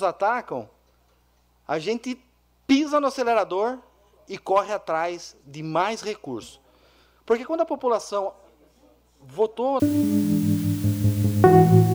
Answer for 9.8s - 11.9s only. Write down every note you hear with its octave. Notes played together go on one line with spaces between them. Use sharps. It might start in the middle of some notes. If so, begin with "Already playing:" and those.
G#2 D4
G#3
E3
G#2
G#2
G#2
G#2
G#2
E3 F#4
A2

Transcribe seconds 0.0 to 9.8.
atacam, a gente pisa no acelerador e corre atrás de mais recursos. Porque quando a população votou